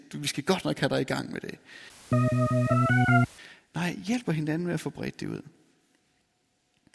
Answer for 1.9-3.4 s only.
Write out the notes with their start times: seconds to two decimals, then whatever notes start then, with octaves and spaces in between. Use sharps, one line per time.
2.11 B2 D#5
2.32 B2
2.50 B2
2.70 B2 E5
2.89 B2 F#5
3.08 B2 F5